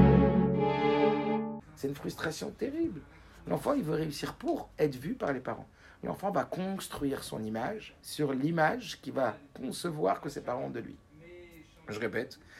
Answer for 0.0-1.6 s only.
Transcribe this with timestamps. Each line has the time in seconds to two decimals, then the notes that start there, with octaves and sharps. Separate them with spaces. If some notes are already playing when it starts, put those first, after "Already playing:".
Already playing: C#2 C#3 F#3 A3 C#4
0.56 D3 A3 D4 G#4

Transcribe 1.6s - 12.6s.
C'est une frustration terrible. L'enfant, il veut réussir pour être vu par les parents. L'enfant va construire son image sur l'image qu'il va concevoir que ses parents ont de lui. Je répète,